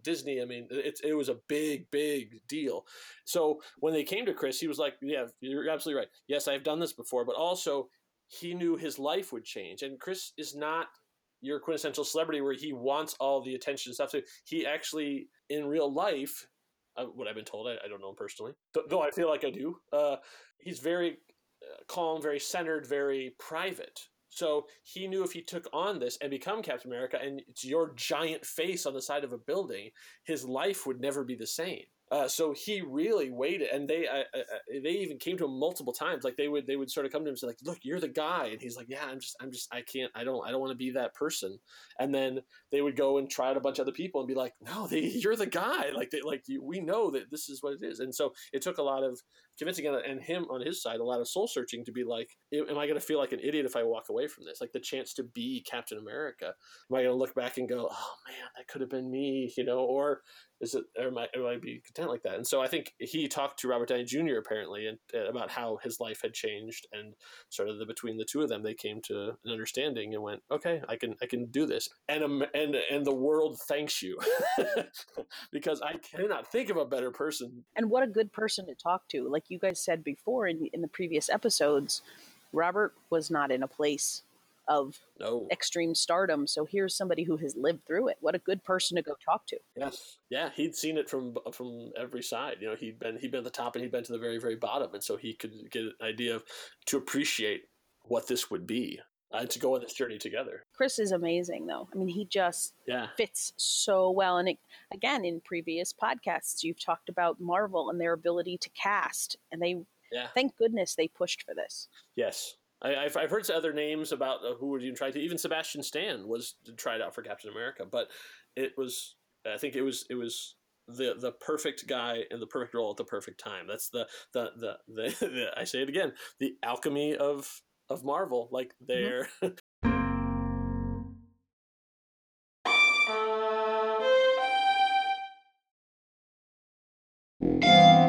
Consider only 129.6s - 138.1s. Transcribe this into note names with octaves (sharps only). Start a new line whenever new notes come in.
F#1 A#3 C4
D6
A3
C5
G5
F1
G2 E3 B3 C4 F5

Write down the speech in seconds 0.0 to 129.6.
to Disney. I mean, it it was a big big deal. So when they came to Chris, he was like, "Yeah, you're absolutely right. Yes, I've done this before, but also he knew his life would change, and Chris is not." Your quintessential celebrity, where he wants all the attention and stuff. So he actually, in real life, uh, what I've been told. I, I don't know him personally, Th- though I feel like I do. Uh, he's very uh, calm, very centered, very private. So he knew if he took on this and become Captain America, and it's your giant face on the side of a building, his life would never be the same. Uh, so he really waited, and they uh, uh, they even came to him multiple times. Like they would they would sort of come to him and say like, "Look, you're the guy," and he's like, "Yeah, I'm just I'm just I can't I don't I don't want to be that person." And then they would go and try out a bunch of other people and be like, "No, they, you're the guy. Like they like you, we know that this is what it is." And so it took a lot of convincing and him on his side a lot of soul searching to be like, "Am I going to feel like an idiot if I walk away from this? Like the chance to be Captain America? Am I going to look back and go, oh man, that could have been me, you know, or is it or am I, be content like that? And so I think he talked to Robert Downey Jr. apparently and uh, about how his life had changed and sort of the between the two of them they came to an understanding and went, okay, I can I can do this, and um, and and the world thanks you because I cannot think of a better person. And what a good person to talk to. Like you guys said before in, in the previous episodes, Robert was not in a place of No, extreme stardom. So here's somebody who has lived through it. What a good person to go talk to. Yes, yeah, he'd seen it from from every side. You know, he'd been he'd been at the top and he'd been to the very very bottom, and so he could get an idea of to appreciate what this would be uh, to go on this journey together. Chris is amazing, though. I mean, he just Yeah, fits so well. And it, again, in previous podcasts, you've talked about Marvel and their ability to cast, and they, yeah, thank goodness, they pushed for this. yes. I, I've, I've heard other names about uh, who would even try to. Even Sebastian Stan was tried out for Captain America, but it was. I think it was it was the the perfect guy in the perfect role at the perfect time. That's the the the, the, the I say it again. The alchemy of of Marvel, like they're